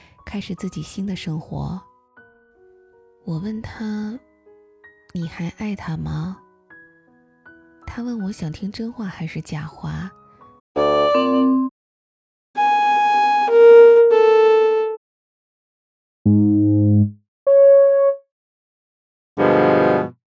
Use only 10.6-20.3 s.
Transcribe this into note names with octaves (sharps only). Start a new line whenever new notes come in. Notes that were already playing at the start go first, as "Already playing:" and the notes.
D2 D5
A#2 C4
G#5
A#4
A4
G#2
C#5
G2 B2 D3 F3 G#3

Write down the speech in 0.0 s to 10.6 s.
开始自己新的生活。我问他：“你还爱他吗？”他问我想听真话还是假话。